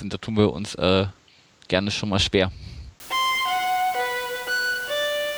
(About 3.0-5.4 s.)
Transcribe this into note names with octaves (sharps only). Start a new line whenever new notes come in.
C6
F#5
B4
F#6
D5